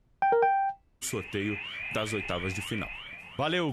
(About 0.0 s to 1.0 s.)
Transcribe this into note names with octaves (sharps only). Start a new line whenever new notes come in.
G5
A#4
G5